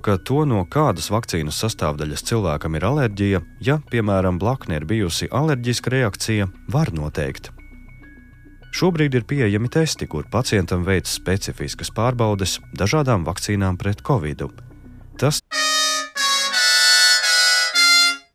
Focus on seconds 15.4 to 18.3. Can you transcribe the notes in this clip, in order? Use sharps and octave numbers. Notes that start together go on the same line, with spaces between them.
C#4 D5 D#5
G#3 C4 C#5
C5 D#5 E5 F#5 A5
C5 D#5 E5 F#5 G#5
C#4 G#4 F5